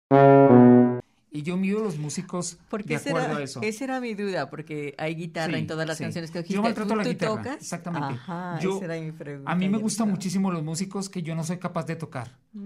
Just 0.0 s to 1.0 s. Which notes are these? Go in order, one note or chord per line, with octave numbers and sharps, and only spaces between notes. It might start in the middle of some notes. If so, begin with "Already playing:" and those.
C#3
B2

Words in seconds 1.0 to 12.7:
Y yo mido los músicos de acuerdo era, a eso. esa era mi duda, porque hay guitarra Sí, en todas las sí. canciones que Yo maltrato ¿Tú, la guitarra, tocas? exactamente. Ajá, Yo- esa era mi pregunta. A mí me gustan muchísimo los músicos que yo no soy capaz de tocar.